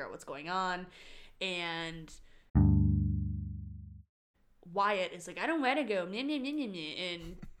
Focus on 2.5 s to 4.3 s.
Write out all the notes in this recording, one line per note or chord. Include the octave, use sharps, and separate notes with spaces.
D2 G2